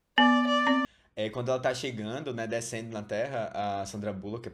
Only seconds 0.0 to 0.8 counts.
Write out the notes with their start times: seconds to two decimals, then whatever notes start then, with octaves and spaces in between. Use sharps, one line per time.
0.18 B3 D5
0.47 D5
0.67 C4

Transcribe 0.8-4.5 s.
é, quando ela tá chegando, né, descendo na Terra, a Sandra Bullock, que é a